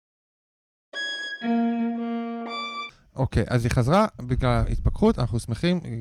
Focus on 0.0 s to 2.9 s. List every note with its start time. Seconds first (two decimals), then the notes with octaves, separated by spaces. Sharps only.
0.94 G#6
1.41 A#3
1.96 A#3
2.47 D6